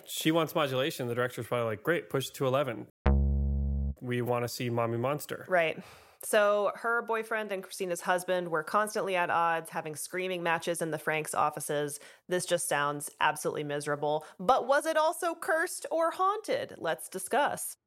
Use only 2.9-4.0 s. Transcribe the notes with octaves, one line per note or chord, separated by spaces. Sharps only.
C#2